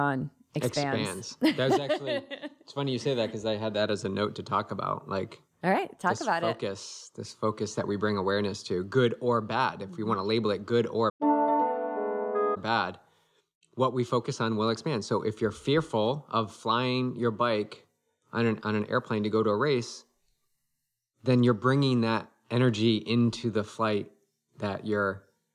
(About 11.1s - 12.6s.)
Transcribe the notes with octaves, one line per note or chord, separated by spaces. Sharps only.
A3 D4
A3
B3 D4
G#3
G#4